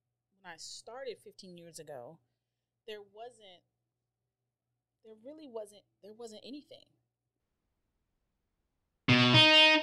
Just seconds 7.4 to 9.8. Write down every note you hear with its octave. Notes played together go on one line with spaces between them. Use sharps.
B2
D#4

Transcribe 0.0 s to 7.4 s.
when I started 15 years ago, there wasn't, there really wasn't, there wasn't anything.